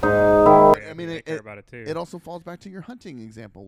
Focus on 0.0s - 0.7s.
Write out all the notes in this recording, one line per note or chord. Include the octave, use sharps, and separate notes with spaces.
G#2 D#4
D#3 E4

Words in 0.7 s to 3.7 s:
But, I, I mean, mean, I it- care it- about it too. it also falls back to your hunting example.